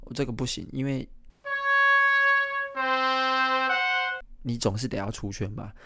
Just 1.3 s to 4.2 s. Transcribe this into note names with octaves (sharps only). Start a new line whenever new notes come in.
C#5
C4 C5
C5 F#5